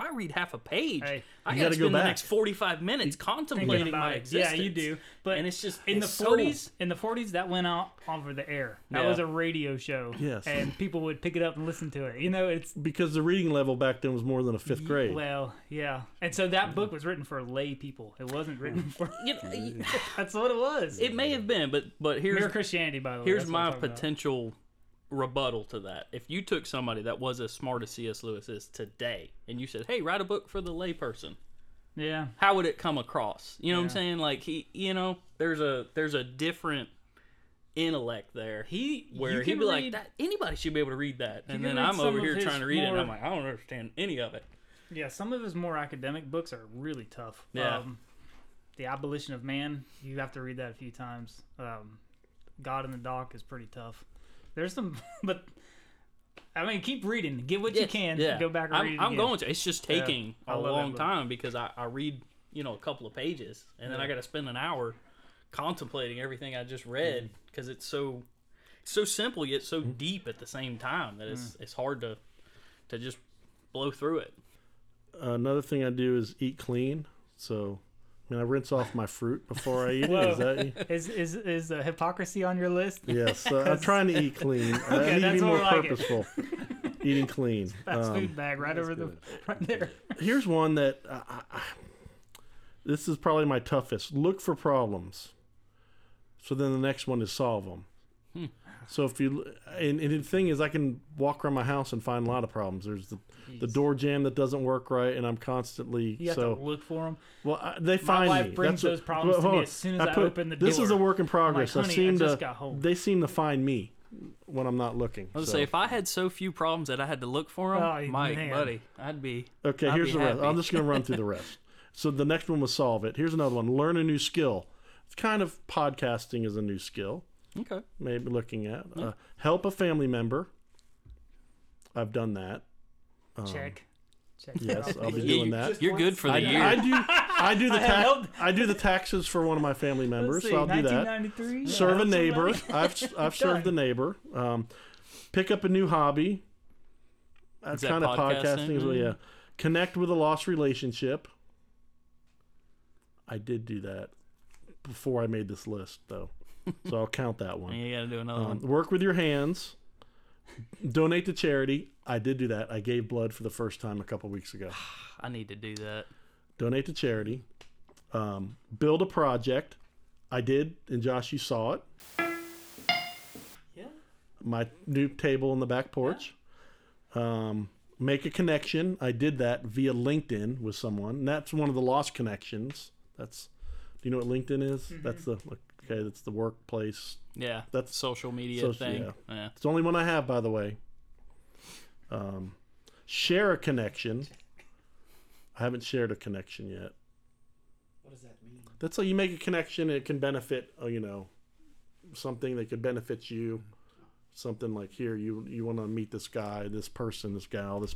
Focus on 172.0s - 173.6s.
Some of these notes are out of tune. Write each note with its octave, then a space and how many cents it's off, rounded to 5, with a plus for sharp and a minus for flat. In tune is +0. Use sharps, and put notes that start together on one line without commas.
E4 +35
F5 +15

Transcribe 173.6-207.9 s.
Yeah. My new table in the back porch. Um, make a connection. I did that via LinkedIn with someone. And that's one of the lost connections. That's. Do you know what LinkedIn is? That's the okay. That's the workplace. Yeah, That's- social media social- thing. yeah. yeah. It's the only one I have, by the way. Um, share a connection. I haven't shared a connection yet. What does that mean? That's how you make a connection. It can benefit, uh, you know, something that could benefit you. Something like here, you you want to meet this guy, this person, this gal, this